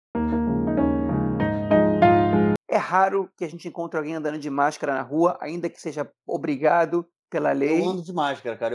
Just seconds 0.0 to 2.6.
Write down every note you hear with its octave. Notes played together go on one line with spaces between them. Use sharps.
D#2 A#3
A#3
C#3 F3 G#3
D#4
D#2 C#4
C#3 F3 G#3
G#2 D#4 D#5
F3 G#3 D#4 D#5
G#2 F4 F5
F3 G#3